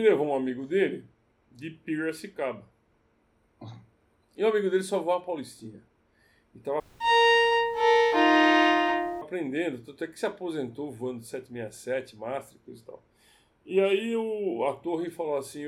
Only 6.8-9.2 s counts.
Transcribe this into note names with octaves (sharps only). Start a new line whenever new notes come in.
A#4 A#5
A4 A#4
D#4 F4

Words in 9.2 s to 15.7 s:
aprendendo, até que se aposentou voando 767, Master, coisa e tal. E aí o, a torre falou assim,